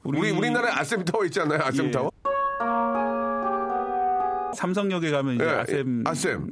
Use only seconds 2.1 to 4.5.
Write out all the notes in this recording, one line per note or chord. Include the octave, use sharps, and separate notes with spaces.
C#5
A#3
G#4
G4
B3
G#4